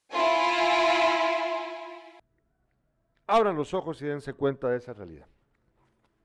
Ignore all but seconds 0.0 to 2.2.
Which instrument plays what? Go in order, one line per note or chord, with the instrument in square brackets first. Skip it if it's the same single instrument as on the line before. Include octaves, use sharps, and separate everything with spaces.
[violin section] E4 F4 G#5